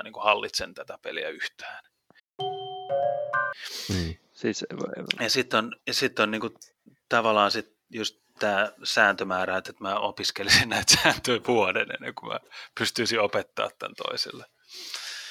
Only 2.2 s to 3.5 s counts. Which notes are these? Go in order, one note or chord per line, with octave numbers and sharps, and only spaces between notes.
G4 F#5 G7
C#5 F5
D5
C6 D6 F#6 G6